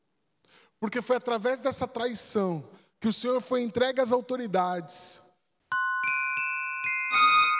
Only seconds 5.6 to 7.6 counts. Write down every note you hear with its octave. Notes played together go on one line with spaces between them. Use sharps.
C6 F#6
D7 D#7
E7
C7 D#7
D#6 F6 C#7 D#7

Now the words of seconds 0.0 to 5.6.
Porque foi através dessa traição que o Senhor foi entregue às autoridades,